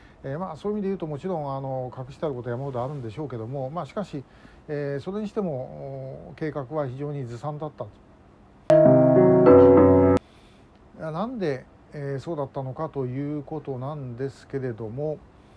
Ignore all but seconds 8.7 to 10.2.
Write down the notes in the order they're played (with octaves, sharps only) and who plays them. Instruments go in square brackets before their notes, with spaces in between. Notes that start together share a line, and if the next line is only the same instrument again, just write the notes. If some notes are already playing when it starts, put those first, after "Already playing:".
Already playing: [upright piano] D#3 E4 [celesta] D#5
[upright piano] C3
F#3
[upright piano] F#2 [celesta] B4
[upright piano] F#2